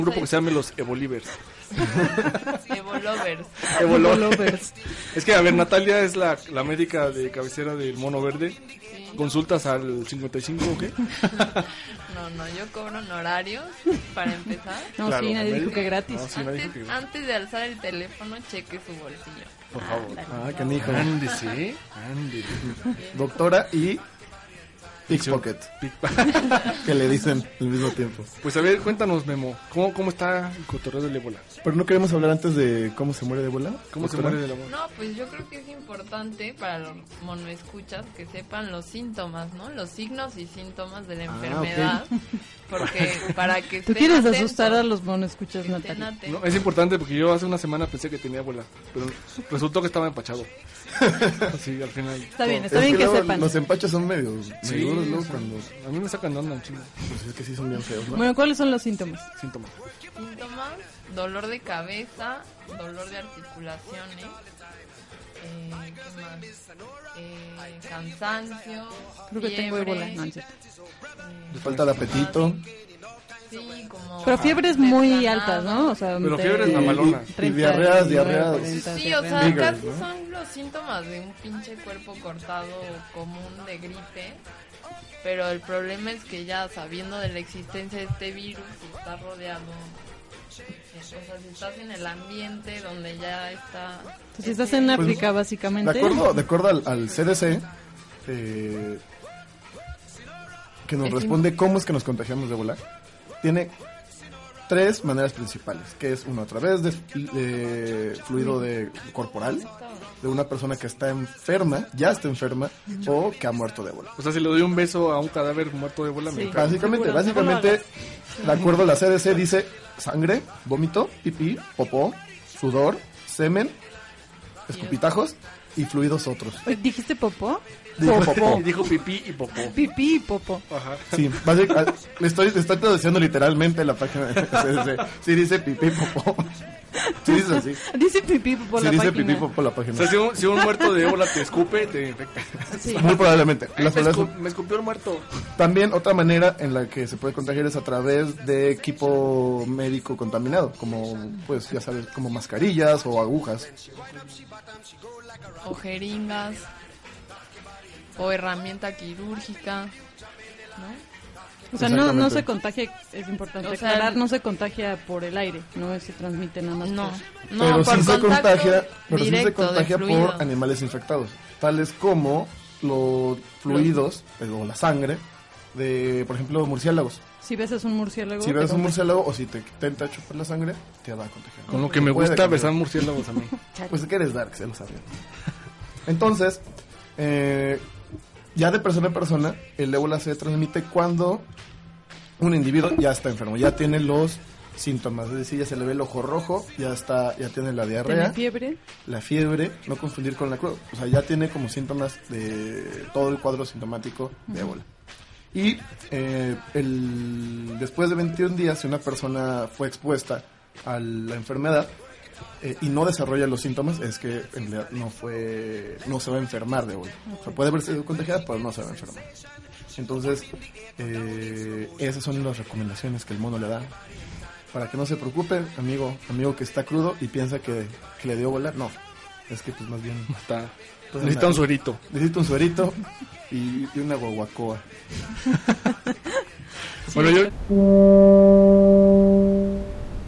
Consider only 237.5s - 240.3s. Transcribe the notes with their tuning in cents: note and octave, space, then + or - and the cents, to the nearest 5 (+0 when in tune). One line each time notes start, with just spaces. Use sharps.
G3 +5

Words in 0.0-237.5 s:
grupo que se llama Los Evolivers. Evolovers. Evolovers. Es que, a ver, Natalia es la, la médica de cabecera del Mono Verde. Consultas al 55, ¿o qué? No, no, yo cobro honorarios para empezar. No, Claro, sí, nadie dijo que gratis. No, sí, nadie dijo Antes, que- antes de alzar el teléfono, cheque su bolsillo. Por favor. Ah, canijo. Ándese, ándese. Doctora y pickpocket, que le dicen al mismo tiempo. Pues a ver, cuéntanos, Memo, ¿cómo, cómo está el cotorreo del ébola? Pero no queremos hablar antes de cómo se muere de ébola. ¿Cómo se muere del ébola? No, pues yo creo que es importante para los monoescuchas que sepan los síntomas, ¿no? Los signos y síntomas de la Ah, enfermedad porque para que Tú quieres atentos, asustar a los monoescuchas, Natalia. No, es importante porque yo hace una semana pensé que tenía abuela, pero resultó que estaba empachado. Sí, al final. Está bien, Es está bien que luego sepan. Los empachos son medios, Sí, medio duros, luego sí. cuando... A mí me sacan onda un chingo. Pues es que sí son bien feos, ¿no? Bueno, ¿cuáles son los síntomas? Síntomas. Síntomas, dolor de cabeza, dolor de articulaciones, eh, ¿qué más? Eh, cansancio, Creo que tengo fiebre, ébola. No, es eh, Falta de apetito. Sí, como Pero fiebres muy altas, ¿no? O sea, Pero de fiebres mamalonas. Y diarreas, diarreas. 40, Sí, o sea, casi ¿no? son los síntomas de un pinche cuerpo cortado común de gripe. Pero el problema es que ya sabiendo de la existencia de este virus, si estás rodeado, o sea, si estás en el ambiente donde ya está... Si estás en Pues, África, De básicamente. acuerdo, de acuerdo al, al CDC, eh, que nos Es responde cómo es que nos contagiamos de ébola, tiene tres maneras principales, que es uno a través de, de fluido de corporal, de una persona que está enferma, ya está enferma, o que ha muerto de ébola. O sea, si le doy un beso a un cadáver muerto de ébola, me Sí. Básicamente, básicamente, de acuerdo a la CDC, dice sangre, vómito, pipí, popó, sudor, semen, escupitajos y fluidos otros. ¿Dijiste popó? Dijo Popó. Y dijo pipí y popó. Pipí y popó. Ajá. Sí, básic- ah, le estoy, le estoy traduciendo literalmente la página. Sí dice pipí popó. Sí dice así. Dice pipí popó Sí la dice página. pipí popó la O página. sea, si un, si un muerto de ébola te escupe, te infecta. Sí. Muy probablemente. Ay, me, escu- me escupió el muerto. También otra manera en la que se puede contagiar es a través de equipo médico contaminado, como pues ya sabes, como mascarillas o agujas. o jeringas o herramienta quirúrgica, ¿no? O sea, no, no se contagia, es importante O sea, aclarar, no se contagia por el aire, no se transmite nada más. No, no, pero por sí se contagia, pero sí se contagia por animales infectados, tales como los fluidos eh, o la sangre de, por ejemplo, murciélagos. Si besas un murciélago. Si ves un murciélago o si te intenta chupar la sangre, te va a contagiar. Con lo que me gusta besar murciélagos a mí. Pues que eres dark, se lo sabía. Entonces, eh, ya de persona en persona, el ébola se transmite cuando un individuo ya está enfermo, ya tiene los síntomas, es decir, ya se le ve el ojo rojo, ya está, ya tiene la diarrea, fiebre. la fiebre, no confundir con la cruz, o sea, ya tiene como síntomas de todo el cuadro sintomático de ébola. Y eh, el, después de 21 días, si una persona fue expuesta a la enfermedad eh, y no desarrolla los síntomas, es que en realidad no fue, no se va a enfermar de ébola. O sea, puede haber sido contagiada, pero no se va a enfermar. Entonces, eh, esas son las recomendaciones que el mono le da. Para que no se preocupe, amigo, amigo que está crudo y piensa que, que le dio ébola, no. Es que pues más bien Está. Necesita un suerito. necesita un suerito y, y una guaguacoa. Bueno, yo,